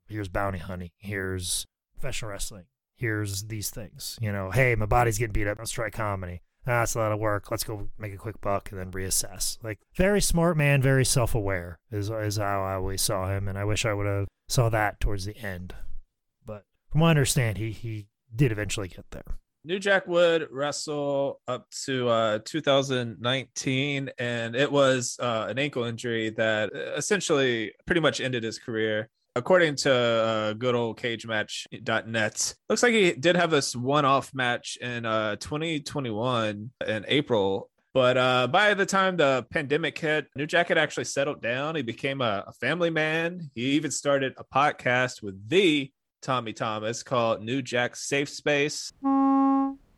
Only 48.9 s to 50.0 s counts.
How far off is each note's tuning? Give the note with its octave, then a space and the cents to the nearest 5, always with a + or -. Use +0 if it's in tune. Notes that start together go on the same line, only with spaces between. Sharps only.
C#4 -35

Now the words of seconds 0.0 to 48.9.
Here's bounty hunting. Here's professional wrestling. Here's these things. You know, hey, my body's getting beat up. Let's try comedy. Ah, it's a lot of work. Let's go make a quick buck and then reassess. Like very smart man, very self aware is is how I always saw him, and I wish I would have saw that towards the end. But from what I understand, he he did eventually get there. New Jack would wrestle up to uh, 2019, and it was uh, an ankle injury that essentially pretty much ended his career. According to uh, good old cagematch.net, looks like he did have this one off match in uh, 2021 in April. But uh, by the time the pandemic hit, New Jack had actually settled down. He became a, a family man. He even started a podcast with the Tommy Thomas called New Jack Safe Space.